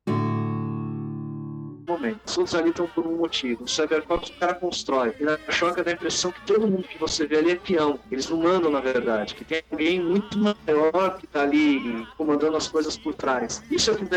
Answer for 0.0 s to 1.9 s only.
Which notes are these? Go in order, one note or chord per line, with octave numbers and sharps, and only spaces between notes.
A2 D3 F#4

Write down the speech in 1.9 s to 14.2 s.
momento. Os outros ali estão por um motivo. O Cybercops o cara constrói. E na choca dá a impressão que todo mundo que você vê ali é peão. Eles não mandam, na verdade. Que tem alguém muito maior que está ali comandando as coisas por trás. Isso é o que dá